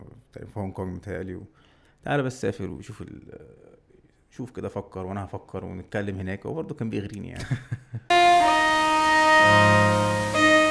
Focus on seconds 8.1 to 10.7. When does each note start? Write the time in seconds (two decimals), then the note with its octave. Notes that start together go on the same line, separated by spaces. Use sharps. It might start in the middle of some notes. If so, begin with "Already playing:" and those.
Already playing: F4 F5
8.46 D#4 D#5
9.40 G#2 F3
10.35 D#4 D#5